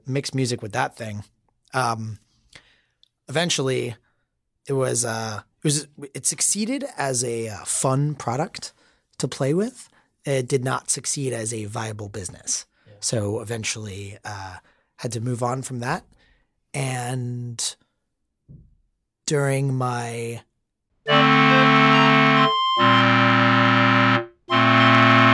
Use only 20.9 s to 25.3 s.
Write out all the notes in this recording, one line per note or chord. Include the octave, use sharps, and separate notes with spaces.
D3 A3 C4 D5
C5
A#5
C6
A#2 G3 C4
A#2 A3 C4 C6
C6